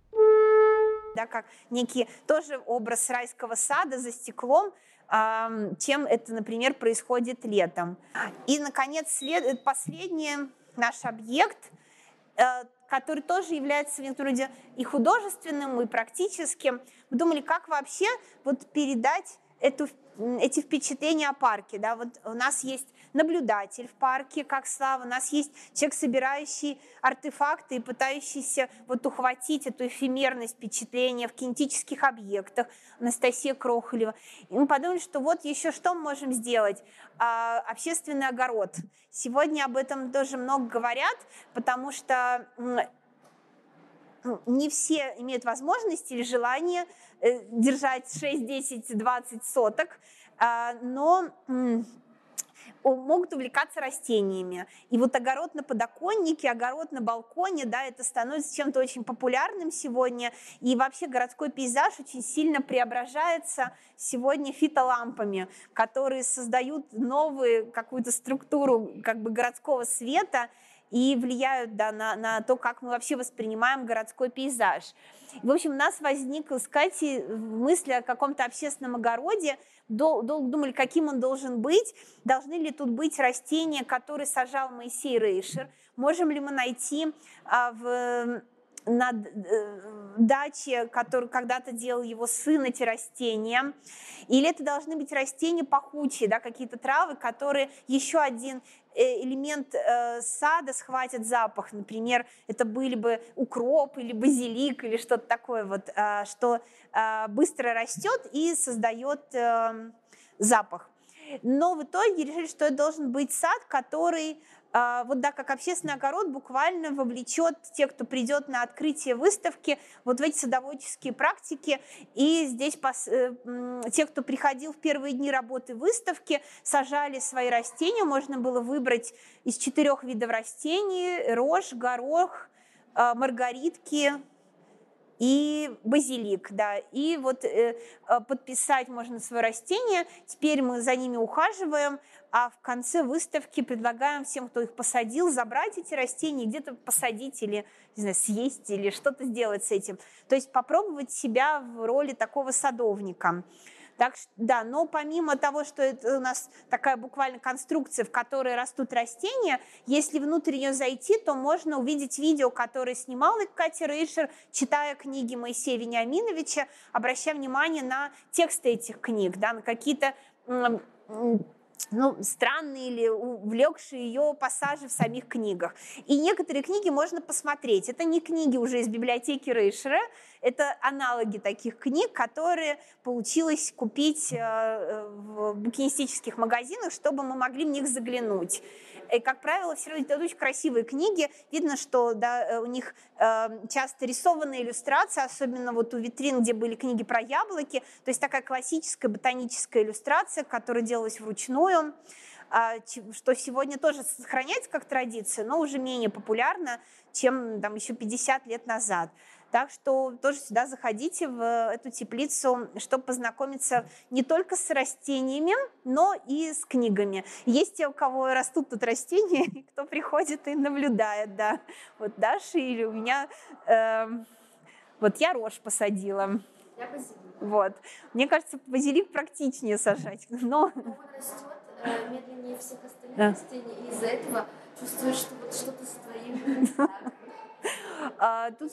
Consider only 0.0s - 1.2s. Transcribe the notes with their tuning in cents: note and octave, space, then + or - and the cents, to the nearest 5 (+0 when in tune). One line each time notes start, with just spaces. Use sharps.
A4 -30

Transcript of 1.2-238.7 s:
да, как некий тоже образ райского сада за стеклом, чем это, например, происходит летом. И, наконец, след... последний наш объект, э, который тоже является вроде и художественным, и практическим. Мы думали, как вообще вот передать эту эти впечатления о парке. Да? Вот у нас есть наблюдатель в парке, как Слава, у нас есть человек, собирающий артефакты и пытающийся вот ухватить эту эфемерность впечатления в кинетических объектах, Анастасия Крохолева. И мы подумали, что вот еще что мы можем сделать? А, общественный огород. Сегодня об этом тоже много говорят, потому что не все имеют возможность или желание э, держать 6, 10, 20 соток, а, но могут увлекаться растениями. И вот огород на подоконнике, огород на балконе, да, это становится чем-то очень популярным сегодня. И вообще городской пейзаж очень сильно преображается сегодня фитолампами, которые создают новую какую-то структуру как бы городского света и влияют да, на, на то, как мы вообще воспринимаем городской пейзаж. В общем, у нас возникла с Катей мысль о каком-то общественном огороде, долго думали, каким он должен быть, должны ли тут быть растения, которые сажал Моисей Рейшер, можем ли мы найти а, в на э, даче, который когда-то делал его сын, эти растения. Или это должны быть растения пахучие, да, какие-то травы, которые еще один э, элемент э, сада схватит запах. Например, это были бы укроп или базилик или что-то такое, вот, что быстро растет и создает запах. Но в итоге решили, что это должен быть сад, который вот да, как общественный огород буквально вовлечет тех, кто придет на открытие выставки, вот в эти садоводческие практики. И здесь э, те, кто приходил в первые дни работы выставки, сажали свои растения. Можно было выбрать из четырех видов растений– рожь, горох, э, маргаритки, и базилик, да, и вот э, э, подписать можно свое растение. Теперь мы за ними ухаживаем, а в конце выставки предлагаем всем, кто их посадил, забрать эти растения, где-то посадить или, не знаю, съесть или что-то сделать с этим. То есть попробовать себя в роли такого садовника. Так, да, но помимо того, что это у нас такая буквально конструкция, в которой растут растения, если внутрь нее зайти, то можно увидеть видео, которое снимала Катя Рейшер, читая книги Моисея Вениаминовича, обращая внимание на тексты этих книг, да, на какие-то ну, странные или увлекшие ее пассажи в самих книгах. И некоторые книги можно посмотреть. Это не книги уже из библиотеки Рейшера, это аналоги таких книг, которые получилось купить э, в букинистических магазинах, чтобы мы могли в них заглянуть. И, как правило, все равно это очень красивые книги. Видно, что да, э, у них э, часто рисованные иллюстрации, особенно вот у витрин, где были книги про яблоки. То есть такая классическая ботаническая иллюстрация, которая делалась вручную а, что сегодня тоже сохраняется как традиция, но уже менее популярна, чем там, еще 50 лет назад. Так что тоже сюда заходите в эту теплицу, чтобы познакомиться не только с растениями, но и с книгами. Есть те, у кого растут тут растения, кто приходит и наблюдает, да. Вот Даша или у меня... Э, вот я рожь посадила. Я базилик. Вот. Мне кажется, базилик практичнее сажать, но... Он растет медленнее всех остальных да. растений, и из-за этого чувствуешь, что вот что-то с твоим а, тут